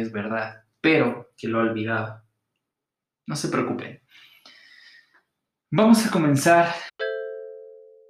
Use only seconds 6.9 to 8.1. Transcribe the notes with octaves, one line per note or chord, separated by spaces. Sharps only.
A4 C5 E5 G6 G#6